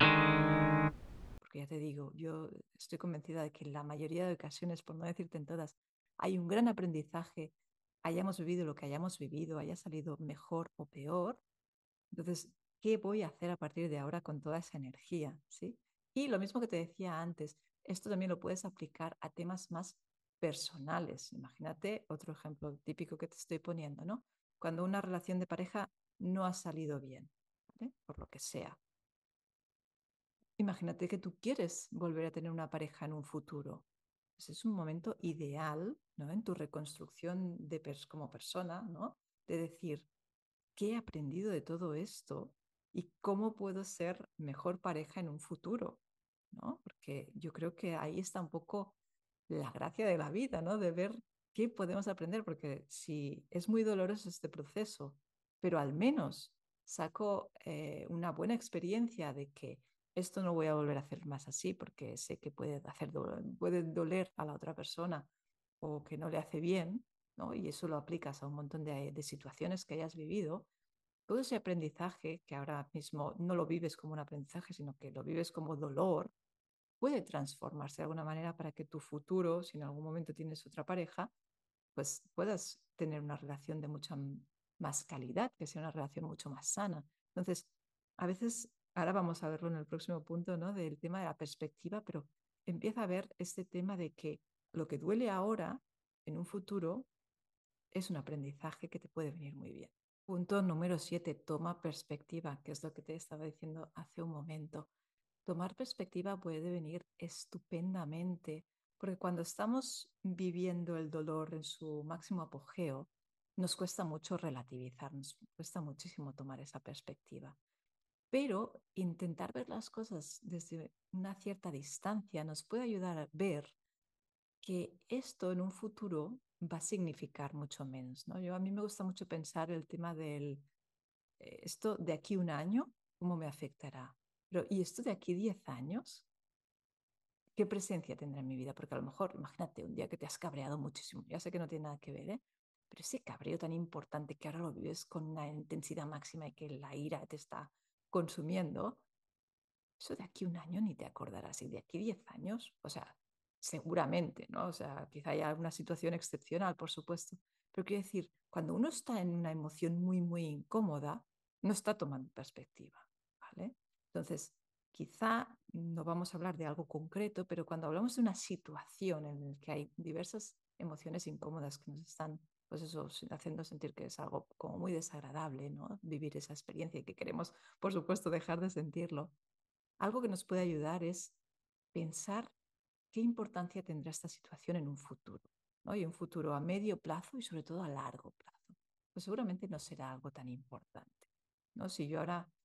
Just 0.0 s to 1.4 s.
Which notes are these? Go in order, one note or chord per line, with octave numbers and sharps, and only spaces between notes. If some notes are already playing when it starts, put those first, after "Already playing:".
D3 D#3 G#3